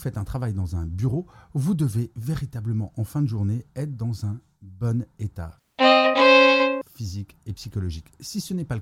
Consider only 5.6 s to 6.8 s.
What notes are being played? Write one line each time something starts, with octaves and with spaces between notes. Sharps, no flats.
C4 D#5
C#4 C5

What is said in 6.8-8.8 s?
physique et psychologique. Si ce n'est pas le